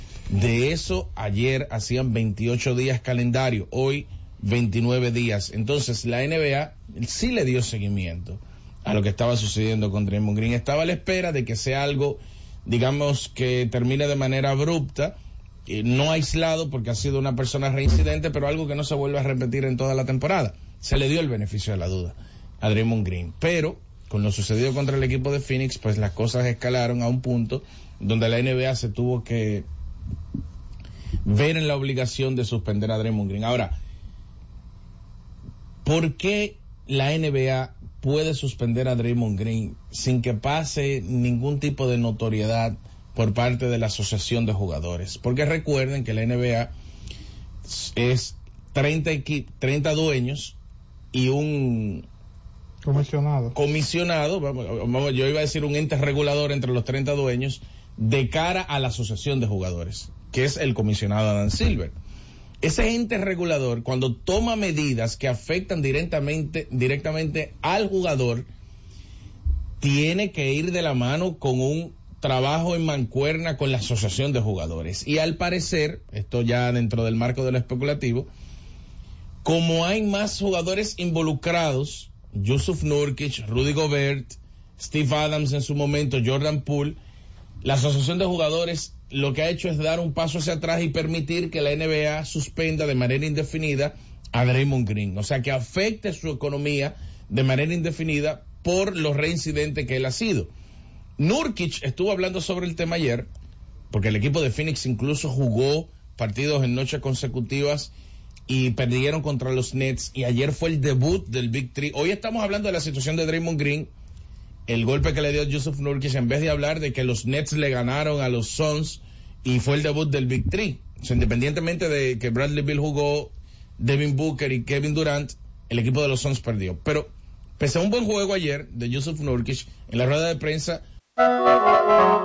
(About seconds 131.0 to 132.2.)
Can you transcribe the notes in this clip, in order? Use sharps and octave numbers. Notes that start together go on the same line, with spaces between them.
B3 E5 F#5
F#4
D5 E5
G#3
F5
D5 E5
G#3
E5
F#3 C#5 D#5